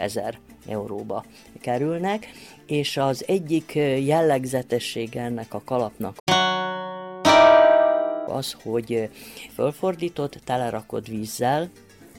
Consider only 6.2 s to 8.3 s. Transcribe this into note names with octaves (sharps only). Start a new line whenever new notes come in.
F#3 F#4
D#4 E4 G4 A#4 D5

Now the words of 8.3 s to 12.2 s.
az, hogy fölfordított, telerakod vízzel,